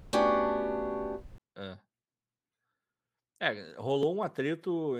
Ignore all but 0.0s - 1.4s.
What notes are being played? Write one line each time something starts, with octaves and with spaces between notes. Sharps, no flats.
A3 B3 C#4 D4 F#4 G4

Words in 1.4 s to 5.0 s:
É. É, rolou um atrito